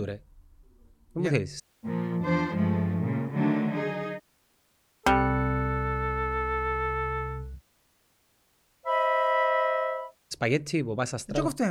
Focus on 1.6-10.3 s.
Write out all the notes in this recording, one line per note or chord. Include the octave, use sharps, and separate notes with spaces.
A#2 F3
E2 F3 D4 C5
G2 F3 G#3 A3
A#2 C#3
D3 D#3 F#3 A3 D4
D#4 G#4
C2 C3 G3 A4 F#6 C#7
C5 D#5 E5 B5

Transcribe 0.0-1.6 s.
ρε. Δεν μου Για- θέλεις.